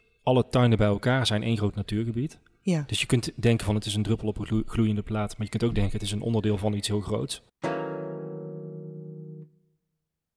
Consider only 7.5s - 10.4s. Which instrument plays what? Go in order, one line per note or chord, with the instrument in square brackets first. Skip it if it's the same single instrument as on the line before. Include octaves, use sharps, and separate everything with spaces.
[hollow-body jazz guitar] D#3 E3 F#3 A3 A#3 C#4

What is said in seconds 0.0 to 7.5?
alle tuinen bij elkaar zijn één groot natuurgebied. Ja, Dus je kunt denken van het is een druppel op een glo- gloeiende plaat, maar je kunt ook denken het is een onderdeel van iets heel groots.